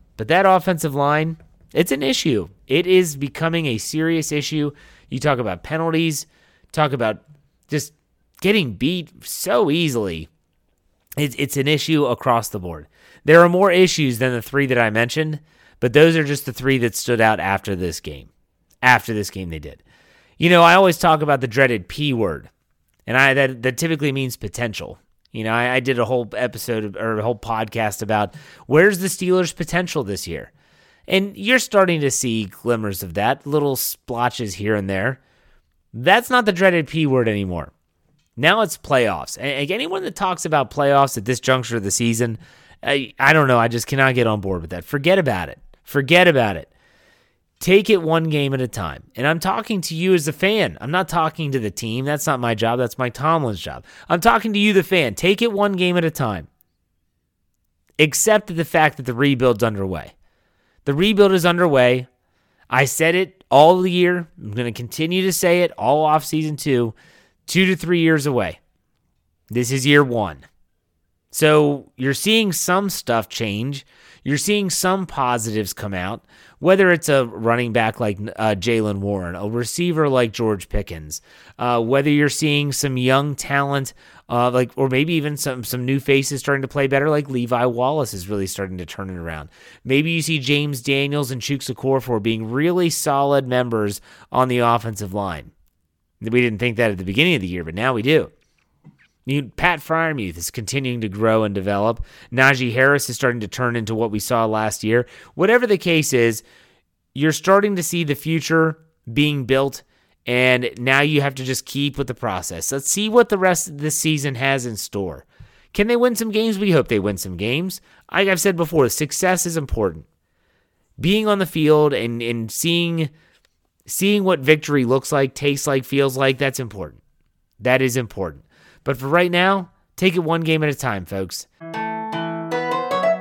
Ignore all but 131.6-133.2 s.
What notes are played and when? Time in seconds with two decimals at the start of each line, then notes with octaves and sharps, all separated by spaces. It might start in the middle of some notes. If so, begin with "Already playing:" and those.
Already playing: E3
131.74 A3
132.12 E3
132.51 B3 B4
132.71 C5
132.91 F#3 C#5
133.03 E5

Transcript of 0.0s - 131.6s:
But that offensive line, it's an issue. It is becoming a serious issue. You talk about penalties, talk about just getting beat so easily. It's, it's an issue across the board. There are more issues than the three that I mentioned, but those are just the three that stood out after this game. After this game, they did. You know, I always talk about the dreaded P word, and I that that typically means potential. You know, I, I did a whole episode or a whole podcast about where's the Steelers' potential this year, and you're starting to see glimmers of that, little splotches here and there. That's not the dreaded P word anymore. Now it's playoffs. And anyone that talks about playoffs at this juncture of the season, I, I don't know. I just cannot get on board with that. Forget about it. Forget about it. Take it one game at a time. And I'm talking to you as a fan. I'm not talking to the team. That's not my job. That's Mike Tomlin's job. I'm talking to you, the fan. Take it one game at a time. Accept the fact that the rebuild's underway. The rebuild is underway. I said it all the year. I'm going to continue to say it all off season two. Two to three years away. This is year one. So you're seeing some stuff change. You're seeing some positives come out, whether it's a running back like uh, Jaylen Warren, a receiver like George Pickens, uh, whether you're seeing some young talent, uh, like or maybe even some some new faces starting to play better, like Levi Wallace is really starting to turn it around. Maybe you see James Daniels and Chuks Okorafor being really solid members on the offensive line. We didn't think that at the beginning of the year, but now we do. Pat Freiermuth is continuing to grow and develop. Najee Harris is starting to turn into what we saw last year. Whatever the case is, you're starting to see the future being built, and now you have to just keep with the process. Let's see what the rest of the season has in store. Can they win some games? We hope they win some games. Like I've said before, success is important. Being on the field and, and seeing seeing what victory looks like, tastes like, feels like, that's important. That is important. But for right now, take it one game at a time, folks.